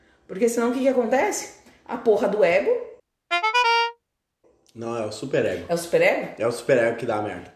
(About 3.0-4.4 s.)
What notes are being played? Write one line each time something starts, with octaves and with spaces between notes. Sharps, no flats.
F4
A4
B4
A#4